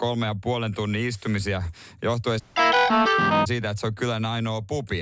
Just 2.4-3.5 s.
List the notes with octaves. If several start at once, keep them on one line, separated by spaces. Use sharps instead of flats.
E4 A#4 F5
B4 F#5 G5
A3 A#3
G4 A4
E2 G#2
D#4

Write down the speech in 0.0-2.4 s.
kolme ja puolen tunnin istumisia johtuen